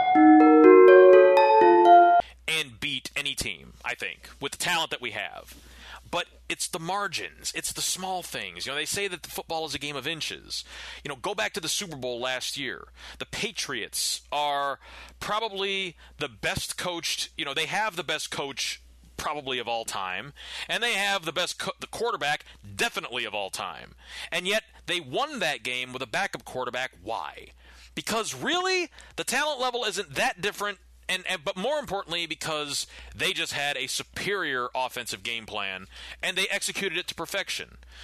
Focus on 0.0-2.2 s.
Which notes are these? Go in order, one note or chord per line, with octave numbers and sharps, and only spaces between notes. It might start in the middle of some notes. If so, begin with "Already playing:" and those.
Already playing: F#5
D#4
A#4
F#4
C#5
A4
A5
F4
F5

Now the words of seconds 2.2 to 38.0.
and beat any team. I think with the talent that we have but it's the margins, it's the small things. You know, they say that the football is a game of inches. You know, go back to the Super Bowl last year. The Patriots are probably the best coached, you know, they have the best coach probably of all time, and they have the best co- the quarterback definitely of all time. And yet they won that game with a backup quarterback. Why? Because really, the talent level isn't that different and, and, but more importantly because they just had a superior offensive game plan and they executed it to perfection.